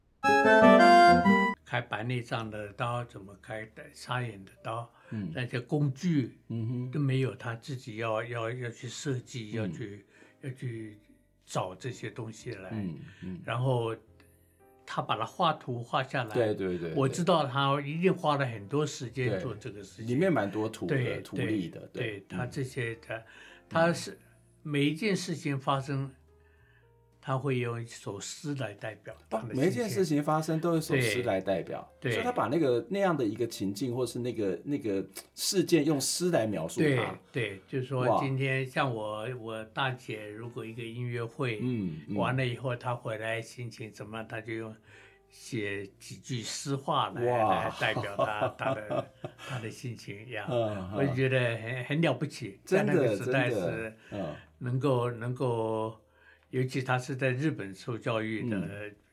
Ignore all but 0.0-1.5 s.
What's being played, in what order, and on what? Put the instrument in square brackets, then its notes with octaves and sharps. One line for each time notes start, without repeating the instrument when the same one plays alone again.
[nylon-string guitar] C#4 G#4 [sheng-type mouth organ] G#5 E6
[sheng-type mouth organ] A3 A4 A5 [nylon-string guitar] C4
[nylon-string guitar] G3 A3 B3 [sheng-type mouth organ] A4 D5 E5
[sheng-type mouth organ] F4 F5 G6
[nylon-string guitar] F2 B3
[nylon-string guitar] G3 A#3 [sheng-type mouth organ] B5